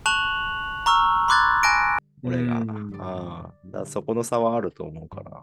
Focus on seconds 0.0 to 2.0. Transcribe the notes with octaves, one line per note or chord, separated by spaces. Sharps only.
A5 C#6 F#6 F7 F#7
A#5 C#6 E6 F6
B5 C6 D6 F#6 G#6 A6
G#5 A5 F#6 A#6 D7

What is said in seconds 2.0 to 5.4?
俺が。うんああ。だそこの差はあると思うから。